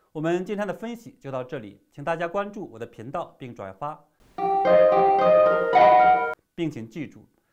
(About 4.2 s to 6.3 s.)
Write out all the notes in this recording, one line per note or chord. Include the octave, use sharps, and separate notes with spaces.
G4
C5 D#5
G4
C5 D#5
A#4
D#5 F#5 B5
A#4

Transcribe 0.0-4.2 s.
我们今天的分析就到这里，请大家关注我的频道并转发，